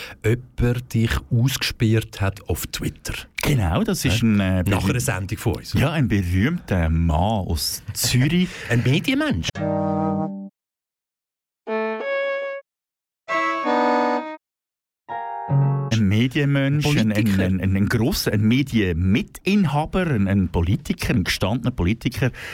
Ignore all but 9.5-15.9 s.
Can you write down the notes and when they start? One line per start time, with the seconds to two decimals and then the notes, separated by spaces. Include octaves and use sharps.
9.55 G2 D#3
11.68 A3
12.03 C#5
13.29 E4 C#5 E5
13.65 B3 D4 D#4
15.09 G4 A#4 F5 G#5 A#5
15.48 C#3 F#3 A#3
15.61 A3 C#4